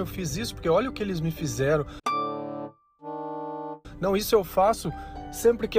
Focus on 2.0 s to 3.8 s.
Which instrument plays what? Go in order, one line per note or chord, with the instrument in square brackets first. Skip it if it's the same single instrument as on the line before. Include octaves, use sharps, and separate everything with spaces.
[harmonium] A2 D3 [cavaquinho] D6
[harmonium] D#3 D4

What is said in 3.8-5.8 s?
Não, isso eu faço sempre que